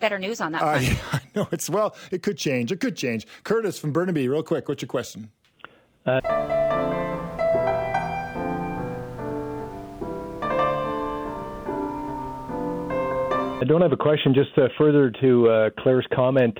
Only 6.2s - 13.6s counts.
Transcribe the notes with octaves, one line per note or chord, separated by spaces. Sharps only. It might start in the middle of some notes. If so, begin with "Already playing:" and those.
E5
D2 D5
E5
D3 F3 C4 D5
C5
E2
E5
B2 G3
G5
E2 G5
D3 F3 C4
B2
A3 D4
G2
E3 G3
D2 D5
C5
D5
D3 A3
C2
C3 G3 D4
C3
F3 B3 D4
C3 C5
C5
G3 C4 D5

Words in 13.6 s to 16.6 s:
uh, don't have a question. Just uh, further to uh, Claire's comment,